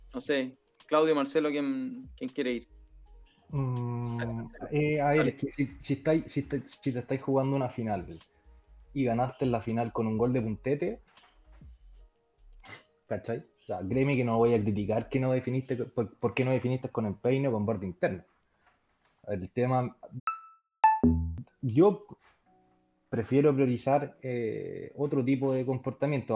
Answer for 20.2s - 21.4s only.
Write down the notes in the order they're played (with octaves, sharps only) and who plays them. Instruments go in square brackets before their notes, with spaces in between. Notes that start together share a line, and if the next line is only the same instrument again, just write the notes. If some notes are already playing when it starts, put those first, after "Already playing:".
[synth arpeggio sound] E6
A5
E2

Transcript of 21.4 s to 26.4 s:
yo prefiero priorizar eh, otro tipo de comportamiento.